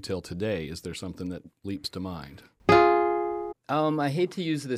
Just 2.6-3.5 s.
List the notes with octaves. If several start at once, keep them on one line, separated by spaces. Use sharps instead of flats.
F4 G#4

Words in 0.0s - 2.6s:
till today, is there something that leaps to mind?